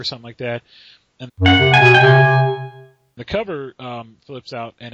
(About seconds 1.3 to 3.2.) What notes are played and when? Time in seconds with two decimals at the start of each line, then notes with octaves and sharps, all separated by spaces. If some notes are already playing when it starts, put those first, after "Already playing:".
1.40 F#2
1.46 F#5
1.59 C3
1.74 G#5
1.79 B2
1.94 G5
2.00 C3 G#5
2.21 C3